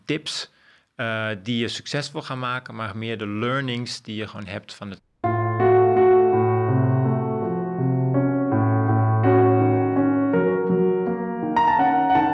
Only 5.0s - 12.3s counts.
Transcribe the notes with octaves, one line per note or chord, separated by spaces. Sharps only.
A2 F4
A3 F#4
A3 F#4
A2
C3
A3
F3
C3
C#4
A2
A2
C#4 F#4
D#3
C#4
F#3 A#4
F#3
A#3
D#3
A#5
A5
C#4 F#5
F#5
D#3 A5